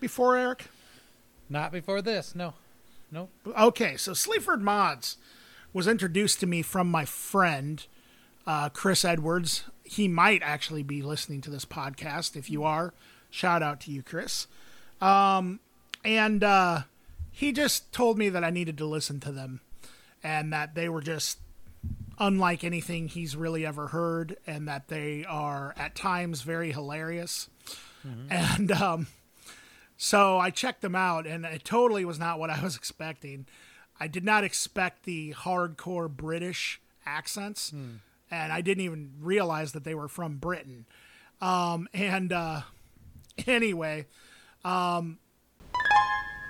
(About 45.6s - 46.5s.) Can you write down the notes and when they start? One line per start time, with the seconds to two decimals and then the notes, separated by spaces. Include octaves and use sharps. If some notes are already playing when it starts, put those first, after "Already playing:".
45.74 B5
45.80 A6
45.85 G#6
45.91 G#5
45.96 C6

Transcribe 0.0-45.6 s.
before, Eric? Not before this. No. Nope. Okay, so Sleaford Mods was introduced to me from my friend uh, Chris Edwards. He might actually be listening to this podcast. If you are, shout out to you, Chris. Um, and uh, he just told me that I needed to listen to them, and that they were just unlike anything he's really ever heard, and that they are at times very hilarious. And um, so I checked them out, and it totally was not what I was expecting. I did not expect the hardcore British accents, and I didn't even realize that they were from Britain. Um, and uh, anyway, um,